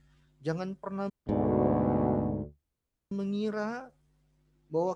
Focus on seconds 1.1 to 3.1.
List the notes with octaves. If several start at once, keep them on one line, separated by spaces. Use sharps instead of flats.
D2 G#2 B2